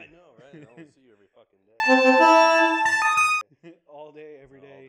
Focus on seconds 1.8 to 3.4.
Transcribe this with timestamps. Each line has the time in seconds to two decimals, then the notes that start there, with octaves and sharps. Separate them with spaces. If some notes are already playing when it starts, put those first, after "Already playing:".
Already playing: A5
1.88 C4
2.04 C4
2.20 E4
2.85 A5
3.02 D#6
3.17 D#6